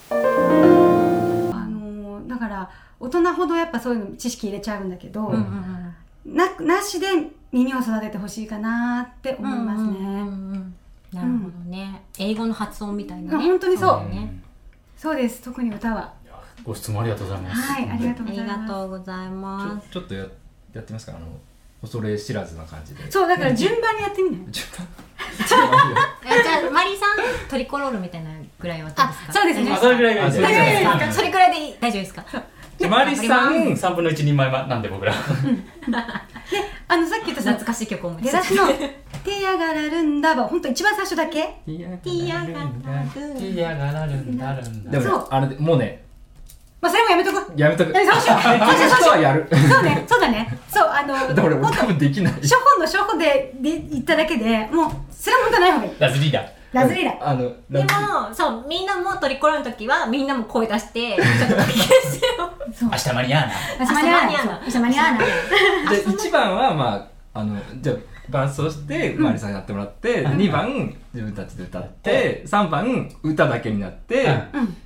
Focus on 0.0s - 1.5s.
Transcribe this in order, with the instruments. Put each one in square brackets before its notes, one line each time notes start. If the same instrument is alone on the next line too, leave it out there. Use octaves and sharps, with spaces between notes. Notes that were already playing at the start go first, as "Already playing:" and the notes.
[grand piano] A#3 D5
C5
F2 D4
D#4
A2 F4
A2
A#2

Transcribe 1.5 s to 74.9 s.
あのだから大人ほどやっぱそういうの知識入れちゃうんだけど、うんうんななしで耳を育ててほしいかなって思いますね、うんうんうんなるほどね。英語の発音みたいな本当にそう。そうです。特に歌は。ご質問ありがとうございます。はいありがとうございます。とうございます。ちょちょっとややってますか。あの恐れ知らずな感じで。そうだから順番にやってみない？じゃあマリーさんトリコロールみたいなぐらいはどうですか？あそうですね。あ、それぐらいがいいで。すあそれぐらいがいい。ね。あそれぐらいでいい？大丈夫ですか？マリさん、三分の一人前なんで僕ら？あのさっき言ったさ懐かしい曲を思い出しの「手やがらるんだ」は本当一番最初だけ？ティティアがなるィアがなるんだるんだ。でもねそうあれでもうねまあそれもやめとこうやめとく。えそうしよう。そうしよう。そうやるう。そうね。そうだね。そうあので俺俺も多分できない。初歩の初歩でで言っただけでもうそれは本当ない方がいいラズリーダー。ラズリーだあのでもそうみんなもトリコロの時はみんなも声出してちょっとかき消してよ。そう。明日マリアーナ。明日間に合わない。明日間に合わない。で1番はまああのじゃあ 伴奏してマリさんにやってもらって、2番自分たちで歌って3番歌だけになって、うん。